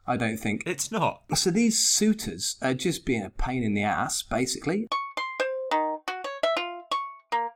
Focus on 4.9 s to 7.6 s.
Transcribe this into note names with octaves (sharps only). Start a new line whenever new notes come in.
C#6
C6
C5
D#3
F#4
C#5
E5
F4
C#6
A#3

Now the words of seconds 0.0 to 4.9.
I don't think. It's not. So these suitors are just being a pain in the ass, basically.